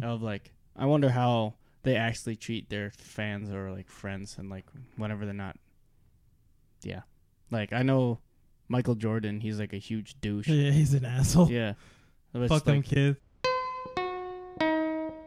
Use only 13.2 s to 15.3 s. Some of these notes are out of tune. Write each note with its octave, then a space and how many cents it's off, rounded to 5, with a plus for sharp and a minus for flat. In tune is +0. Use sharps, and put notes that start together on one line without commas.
C5 -40
F#4 -25
D#4 +30